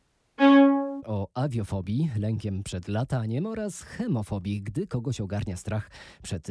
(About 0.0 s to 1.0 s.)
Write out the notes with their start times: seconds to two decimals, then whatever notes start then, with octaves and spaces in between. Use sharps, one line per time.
0.38 C#4